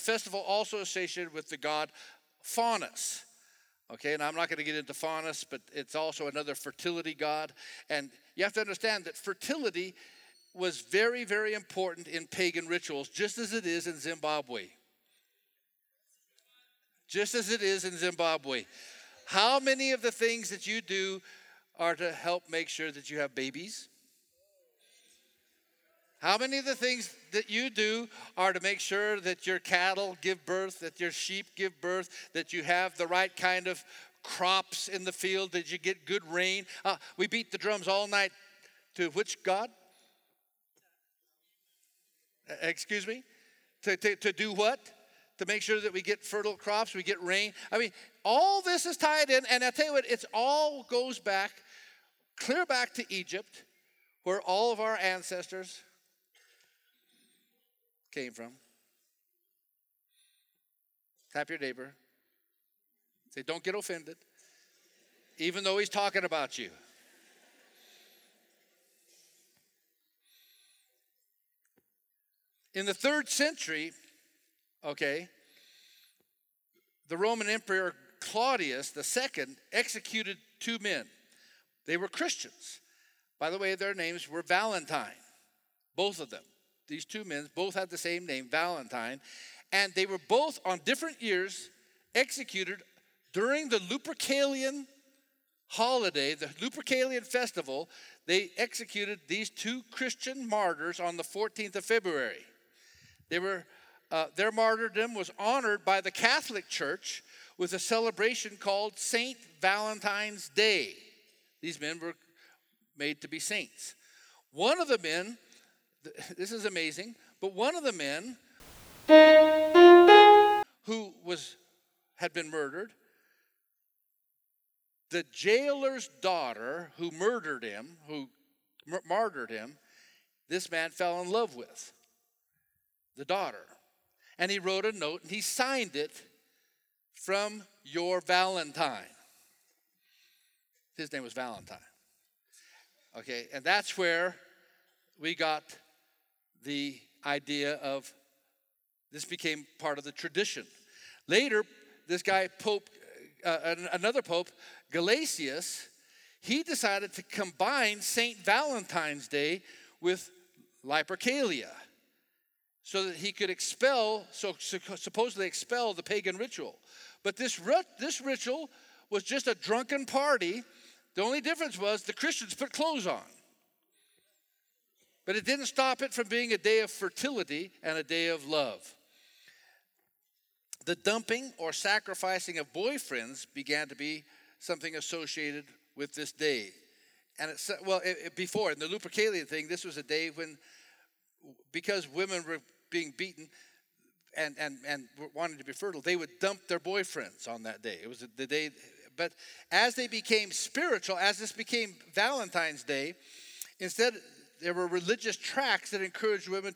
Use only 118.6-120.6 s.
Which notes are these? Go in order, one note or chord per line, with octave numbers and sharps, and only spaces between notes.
D#4
F4
G#4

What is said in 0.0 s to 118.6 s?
festival also associated with the god Faunus. Okay, and I'm not going to get into Faunus, but it's also another fertility god. And you have to understand that fertility was very, very important in pagan rituals, just as it is in Zimbabwe. Just as it is in Zimbabwe. How many of the things that you do are to help make sure that you have babies? How many of the things that you do are to make sure that your cattle give birth, that your sheep give birth, that you have the right kind of crops in the field, that you get good rain? Uh, we beat the drums all night to which God? Excuse me? To, to, to do what? To make sure that we get fertile crops, we get rain. I mean, all this is tied in, and I tell you what, it's all goes back, clear back to Egypt, where all of our ancestors came from. Tap your neighbor. Say, don't get offended, even though he's talking about you. In the third century, okay, the Roman Emperor Claudius II executed two men. They were Christians. By the way, their names were Valentine, both of them these two men both had the same name, Valentine, and they were both on different years executed during the Lupercalian holiday, the Lupercalian festival. They executed these two Christian martyrs on the 14th of February. They were, uh, their martyrdom was honored by the Catholic Church with a celebration called Saint Valentine's Day. These men were made to be saints. One of the men this is amazing, but one of the men